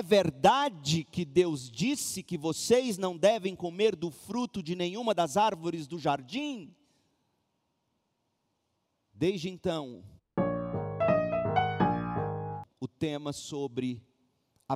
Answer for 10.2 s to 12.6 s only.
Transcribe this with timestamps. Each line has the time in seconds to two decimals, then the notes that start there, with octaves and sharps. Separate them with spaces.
10.38 A#1 C#5
10.73 G#2 D#3
11.00 E5
11.08 A#1 D#5
11.32 E5
11.45 G#2 D#3
11.56 F#5
11.80 A#1 G#5
12.16 G#2 D#3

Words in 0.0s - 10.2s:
verdade que Deus disse que vocês não devem comer do fruto de nenhuma das árvores do jardim? Desde então,